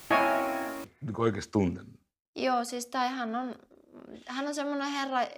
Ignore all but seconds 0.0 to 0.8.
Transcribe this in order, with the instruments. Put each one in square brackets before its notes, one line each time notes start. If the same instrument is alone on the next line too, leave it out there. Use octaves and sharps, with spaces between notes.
[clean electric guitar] A#3 C4 F#4 [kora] C#4 [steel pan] E4 D#5 G#5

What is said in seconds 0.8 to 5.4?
niin oikeasti tuntenut. Joo, siis tai hän on, hän on semmoinen herra,